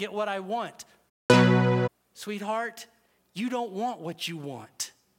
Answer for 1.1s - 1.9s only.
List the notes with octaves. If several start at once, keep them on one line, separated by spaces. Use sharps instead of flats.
B2 F#3 B4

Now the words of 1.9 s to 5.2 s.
Sweetheart, you don't want what you want.